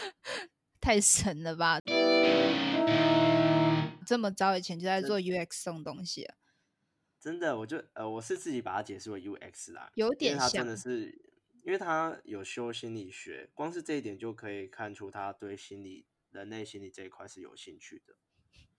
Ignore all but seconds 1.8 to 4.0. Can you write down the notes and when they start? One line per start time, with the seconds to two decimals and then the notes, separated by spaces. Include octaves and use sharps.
1.88 G3 B3 E4 D5
2.23 D#3 C#4
2.72 D#4 E4
2.87 A#2 D#3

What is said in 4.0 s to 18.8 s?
这么早以前就在做 UX 这种东西了，真的，我就呃，我是自己把它解释为 UX 啦，有点像他真的是，因为他有修心理学，光是这一点就可以看出他对心理、人类心理这一块是有兴趣的。